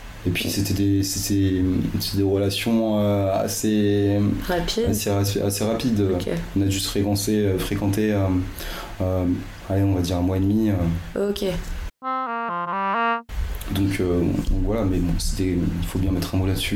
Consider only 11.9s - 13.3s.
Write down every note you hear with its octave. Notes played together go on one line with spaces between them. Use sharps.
C4
A#3
F3
F3
G3
A#3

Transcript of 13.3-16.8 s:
donc, euh, donc voilà, mais bon, c'était, il faut bien mettre un mot là-dessus.